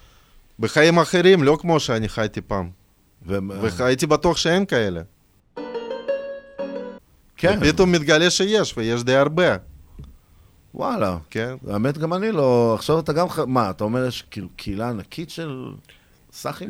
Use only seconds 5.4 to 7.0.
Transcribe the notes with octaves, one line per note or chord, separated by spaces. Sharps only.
F#3 A#3 D4 B4
A#4
C5
C#5
G3 A#3 C#4 C#5
B4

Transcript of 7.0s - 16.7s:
כן. ופתאום מתגלה שיש, ויש די הרבה. וואלה. כן. האמת, גם אני לא... עכשיו אתה גם... ח- מה, אתה אומר יש כאילו קהילה ענקית של סאחים?